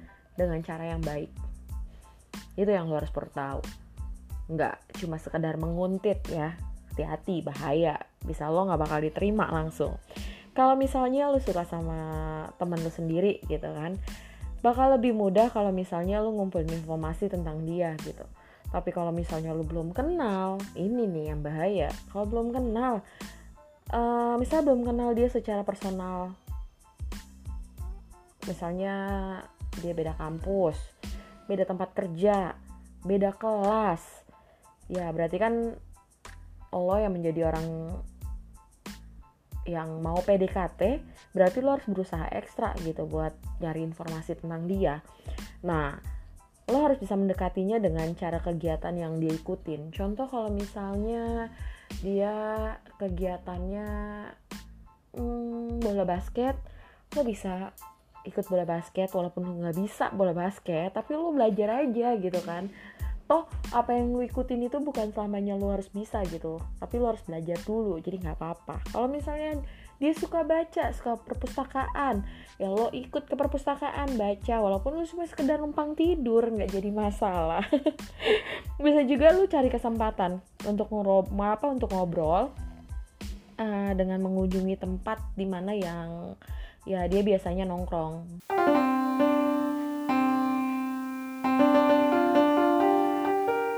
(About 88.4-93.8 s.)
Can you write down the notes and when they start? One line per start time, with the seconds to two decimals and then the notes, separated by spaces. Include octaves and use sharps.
88.50 G4
88.58 F4
88.67 D4
88.75 C4
89.19 D4
90.09 C4
91.44 C4
91.59 D4
91.74 D4
91.89 D4
92.12 F4
92.35 D4
92.57 F4
92.80 G4
93.25 G4
93.48 A#4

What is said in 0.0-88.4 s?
dengan cara yang baik. Itu yang lo harus perlu tahu nggak cuma sekedar menguntit ya. Hati-hati bahaya. Bisa lo nggak bakal diterima langsung. Kalau misalnya lo suka sama temen lo sendiri gitu kan bakal lebih mudah kalau misalnya lo ngumpulin informasi tentang dia gitu. Tapi kalau misalnya lo belum kenal ini nih yang bahaya. Kalau belum kenal uh, misalnya belum kenal dia secara personal. Misalnya dia beda kampus beda tempat kerja beda kelas ya berarti kan lo yang menjadi orang yang mau PDKT berarti lo harus berusaha ekstra gitu buat nyari informasi tentang dia. Nah lo harus bisa mendekatinya dengan cara kegiatan yang dia ikutin. Contoh kalau misalnya dia kegiatannya hmm, bola basket lo bisa ikut bola basket walaupun lo nggak bisa bola basket tapi lo belajar aja gitu kan toh apa yang lu ikutin itu bukan selamanya lu harus bisa gitu tapi lu harus belajar dulu jadi nggak apa-apa. Kalau misalnya dia suka baca suka perpustakaan ya lo ikut ke perpustakaan baca walaupun lu cuma sekedar numpang tidur nggak jadi masalah. Bisa juga lu cari kesempatan untuk ngobrol apa untuk ngobrol uh, dengan mengunjungi tempat di mana yang ya dia biasanya nongkrong.